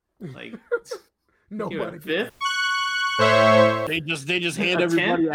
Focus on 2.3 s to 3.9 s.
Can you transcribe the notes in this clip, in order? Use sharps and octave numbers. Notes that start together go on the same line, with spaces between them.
C#6 F#6
A2 C5 C#5 E5 C#6